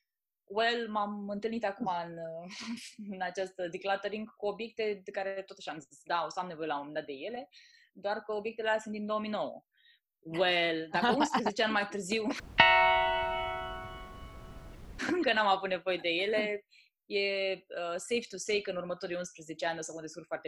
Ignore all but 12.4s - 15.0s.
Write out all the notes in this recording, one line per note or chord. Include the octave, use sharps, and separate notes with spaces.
F#4 E5 F#5 A#5